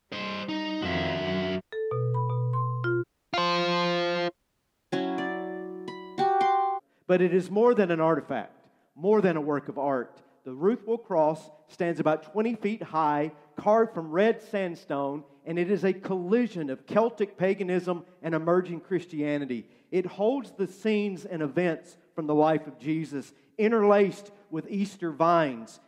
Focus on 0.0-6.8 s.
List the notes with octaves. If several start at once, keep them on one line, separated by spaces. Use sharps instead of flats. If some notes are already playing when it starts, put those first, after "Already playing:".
G3 C5 D#5
D#4
F2 D#3 F#4 E5
F#2
A4
B2
B5
B2
C6
F4
F4 C5
F#3 C#4 E4
D5
B5
F#4 G4 F#5
C6 D6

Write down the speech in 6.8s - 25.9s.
But it is more than an artifact, more than a work of art. The Ruthwell Cross stands about 20 feet high, carved from red sandstone, and it is a collision of Celtic paganism and emerging Christianity. It holds the scenes and events from the life of Jesus, interlaced with Easter vines